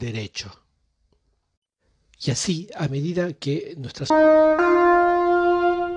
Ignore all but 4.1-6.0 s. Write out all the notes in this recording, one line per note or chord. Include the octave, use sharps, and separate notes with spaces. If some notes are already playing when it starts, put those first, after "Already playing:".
Already playing: D#4
F4